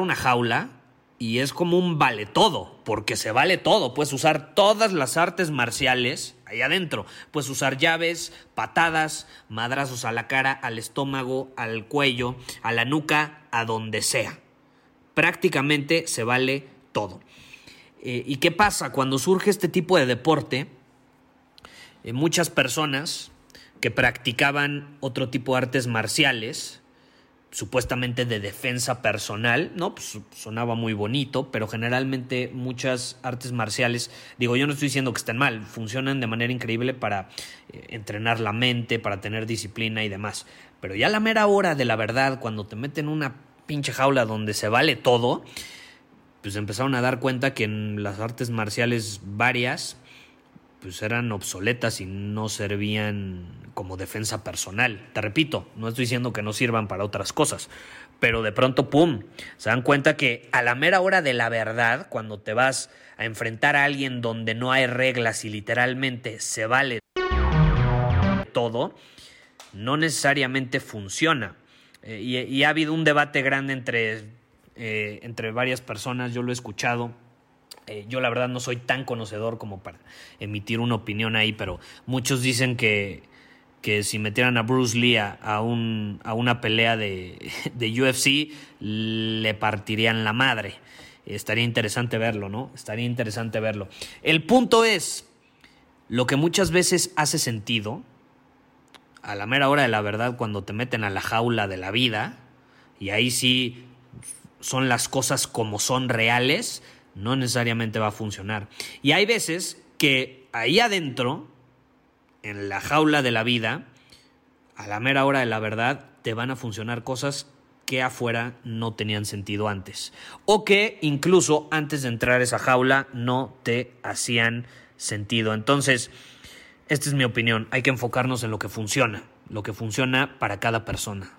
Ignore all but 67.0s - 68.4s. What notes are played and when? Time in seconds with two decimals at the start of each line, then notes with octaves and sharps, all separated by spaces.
67.16 F#4
67.31 C2
67.52 D#3
67.63 F#1
67.76 B2
68.10 F2
68.22 G3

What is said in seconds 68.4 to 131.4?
todo, no necesariamente funciona. Eh, y, ha habido un debate grande entre, eh, entre varias personas, yo lo he escuchado eh, yo la verdad no soy tan conocedor como para emitir una opinión ahí, pero muchos dicen que, que si metieran a Bruce Lee a, un, a una pelea de, de, UFC, le partirían la madre. Estaría interesante verlo, ¿no? Estaría interesante verlo. El punto es, lo que muchas veces hace sentido, a la mera hora de la verdad, cuando te meten a la jaula de la vida, y ahí sí son las cosas como son reales, no necesariamente va a funcionar. Y hay veces que ahí adentro, en la jaula de la vida, a la mera hora de la verdad, te van a funcionar cosas que afuera no tenían sentido antes. O que incluso antes de entrar a esa jaula no te hacían sentido. Entonces, esta es mi opinión. Hay que enfocarnos en lo que funciona. Lo que funciona para cada persona.